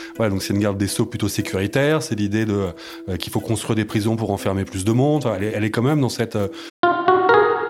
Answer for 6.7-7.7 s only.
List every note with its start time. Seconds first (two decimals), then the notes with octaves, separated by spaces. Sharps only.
6.83 F4
7.08 F#4
7.29 A#4
7.34 G#4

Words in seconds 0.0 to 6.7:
voilà, donc c'est une garde des Sceaux plutôt sécuritaire. C'est l'idée de euh, qu'il faut construire des prisons pour enfermer plus de monde. elle, est, elle, est, quand même dans cette, euh,